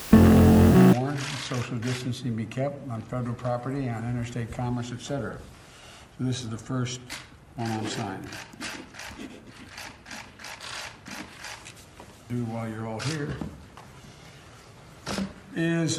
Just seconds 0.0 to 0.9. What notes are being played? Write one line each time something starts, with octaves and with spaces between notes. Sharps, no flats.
F#1 F2 C3 A3
C3 F#3